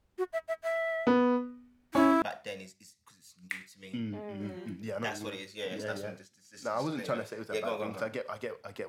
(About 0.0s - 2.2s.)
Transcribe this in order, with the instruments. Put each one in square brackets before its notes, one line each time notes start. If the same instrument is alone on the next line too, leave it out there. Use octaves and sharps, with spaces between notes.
[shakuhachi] F#4
E5
E5
E5
[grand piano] B3
[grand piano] C#4 [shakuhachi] E4